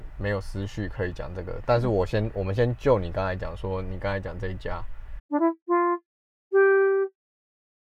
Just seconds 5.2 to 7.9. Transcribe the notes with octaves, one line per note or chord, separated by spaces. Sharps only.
D4
E4
F4
G4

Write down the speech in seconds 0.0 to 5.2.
没有思绪可以讲这个，但是我先，我们先就你刚才讲说，你刚才讲这一家，